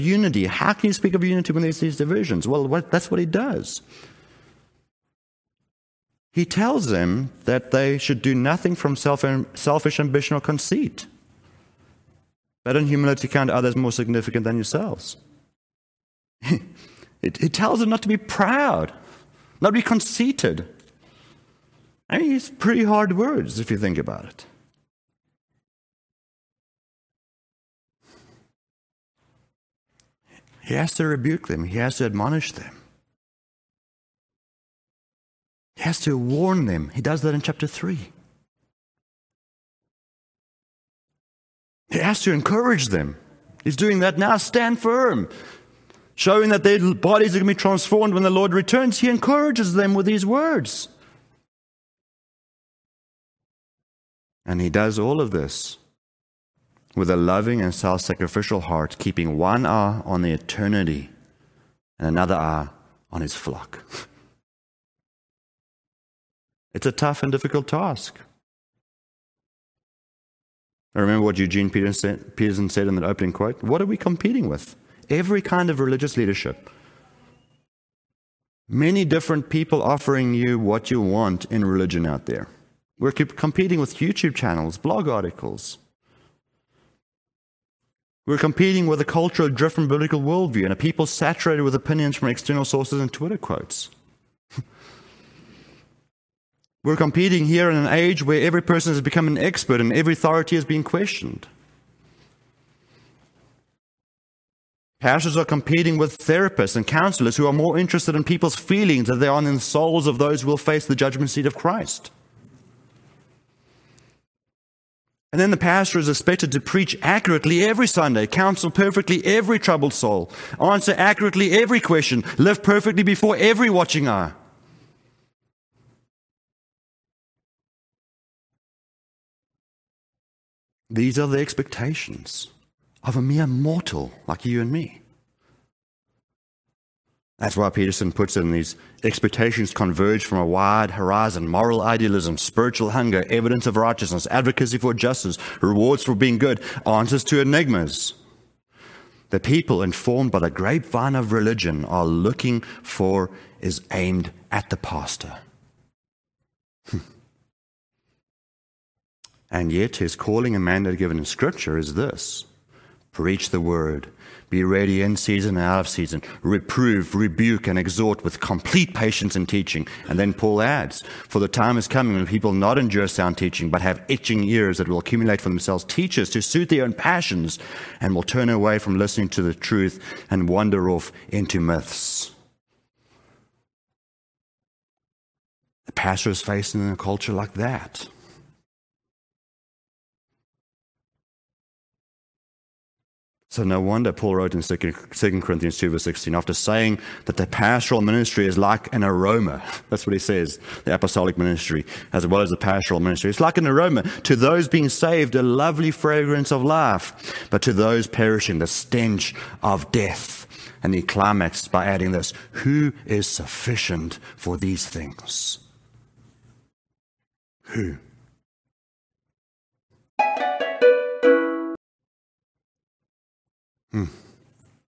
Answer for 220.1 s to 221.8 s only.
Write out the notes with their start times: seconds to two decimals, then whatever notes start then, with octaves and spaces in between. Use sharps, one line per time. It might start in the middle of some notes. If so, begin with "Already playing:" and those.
220.19 E5 G#5
220.37 E5
220.40 D5 F#5
220.60 C#5 E5
220.81 B4 D5
221.23 C#4 E4 B4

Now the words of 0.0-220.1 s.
unity. How can you speak of unity when there's these divisions? Well, what, that's what he does. He tells them that they should do nothing from self, selfish ambition or conceit, but in humility count others more significant than yourselves. It, it tells them not to be proud, not to be conceited. I mean, it's pretty hard words if you think about it. He has to rebuke them, he has to admonish them. He has to warn them. He does that in chapter 3. He has to encourage them. He's doing that now. Stand firm showing that their bodies are going to be transformed when the Lord returns, he encourages them with these words. And he does all of this with a loving and self sacrificial heart, keeping one eye on the eternity and another eye on his flock. It's a tough and difficult task. I remember what Eugene Peterson said in that opening quote What are we competing with? Every kind of religious leadership. Many different people offering you what you want in religion out there. We're competing with YouTube channels, blog articles. We're competing with a culture of different biblical worldview and a people saturated with opinions from external sources and Twitter quotes. We're competing here in an age where every person has become an expert and every authority is being questioned. Pastors are competing with therapists and counselors who are more interested in people's feelings than they are in the souls of those who will face the judgment seat of Christ. And then the pastor is expected to preach accurately every Sunday, counsel perfectly every troubled soul, answer accurately every question, live perfectly before every watching eye. These are the expectations of a mere mortal like you and me. That's why Peterson puts in these expectations converge from a wide horizon moral idealism, spiritual hunger, evidence of righteousness, advocacy for justice, rewards for being good, answers to enigmas. The people informed by the grapevine of religion are looking for is aimed at the pastor. and yet, his calling and mandate given in Scripture is this preach the word, be ready in season and out of season. Reprove, rebuke, and exhort with complete patience and teaching. And then Paul adds, For the time is coming when people not endure sound teaching, but have itching ears that will accumulate for themselves teachers to suit their own passions, and will turn away from listening to the truth and wander off into myths. The pastor is facing a culture like that. So no wonder Paul wrote in 2 Corinthians 2 verse 16, after saying that the pastoral ministry is like an aroma. That's what he says, the apostolic ministry, as well as the pastoral ministry. It's like an aroma. To those being saved, a lovely fragrance of life, but to those perishing, the stench of death. And he climaxed by adding this, who is sufficient for these things? Who?